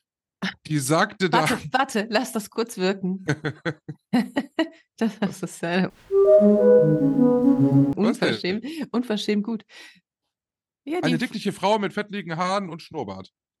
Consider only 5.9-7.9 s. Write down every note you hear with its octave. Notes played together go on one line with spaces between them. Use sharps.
G4
D#5
G#3
B4
D#3
C#4
B3
C#4
C#3
C#4